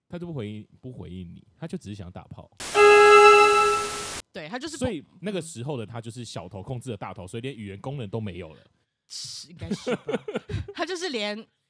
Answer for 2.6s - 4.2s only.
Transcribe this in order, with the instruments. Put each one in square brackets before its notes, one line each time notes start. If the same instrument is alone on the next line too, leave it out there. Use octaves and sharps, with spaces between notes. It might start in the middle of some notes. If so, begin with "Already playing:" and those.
[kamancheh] G#4 E6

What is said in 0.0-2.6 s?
他就不回应，不回应你，他就只是想打炮。